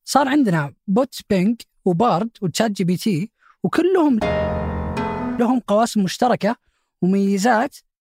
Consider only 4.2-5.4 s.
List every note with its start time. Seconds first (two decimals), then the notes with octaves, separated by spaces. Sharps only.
4.21 F1 D#2 G#4 D#5 F5
4.97 A3 B3 G#4